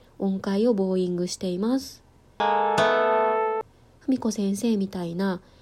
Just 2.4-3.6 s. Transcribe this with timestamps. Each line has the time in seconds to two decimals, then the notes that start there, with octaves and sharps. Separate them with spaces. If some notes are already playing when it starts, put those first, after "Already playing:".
Already playing: G#3 A#3 A4
2.78 A3 B3